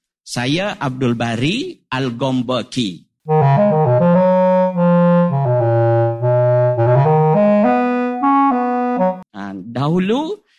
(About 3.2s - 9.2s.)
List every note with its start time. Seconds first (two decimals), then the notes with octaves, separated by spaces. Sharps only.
3.28 D#3
3.42 C#3
3.57 G#3
3.71 D#3
3.86 B2
4.00 F3
4.15 F#3
4.73 F3
5.31 C#3
5.46 B2
5.60 A#2
6.19 B2
6.77 A#2
6.86 B2
6.96 C#3
7.05 D#3
7.35 G#3
7.64 B3
8.22 C#4
8.51 B3
8.99 F#3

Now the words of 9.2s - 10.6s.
Ha, dahulu